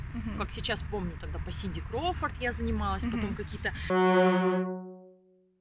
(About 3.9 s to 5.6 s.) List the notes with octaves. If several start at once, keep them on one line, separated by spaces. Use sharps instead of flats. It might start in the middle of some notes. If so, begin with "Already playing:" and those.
Already playing: F#3